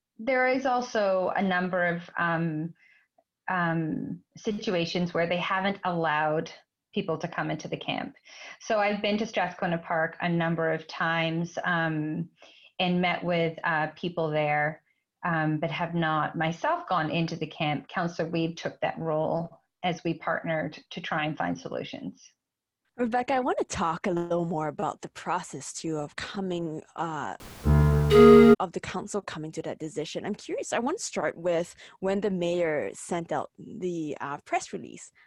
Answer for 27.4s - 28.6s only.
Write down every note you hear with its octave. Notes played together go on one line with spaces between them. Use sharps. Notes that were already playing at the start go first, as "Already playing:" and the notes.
D2
A#3 G#4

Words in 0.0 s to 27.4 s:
there is also a number of um, um situations where they haven't allowed people to come into the camp. So I've been to Strathcona Park a number of times um, and met with uh, people there, um, but have not myself gone into the camp. Councillor Wiebe took that role as we partnered to try and find solutions. Rebecca, I want to talk a little more about the process too of coming uh,